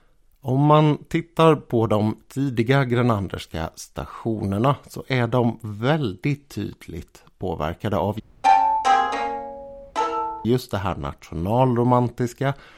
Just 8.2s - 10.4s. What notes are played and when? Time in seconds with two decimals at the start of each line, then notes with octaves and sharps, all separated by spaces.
8.44 C#4 G5 A5
8.85 A#3 C4 G4 G#4
9.12 A#3 C#4
9.96 E4 A4 A#4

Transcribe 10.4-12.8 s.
just det här nationalromantiska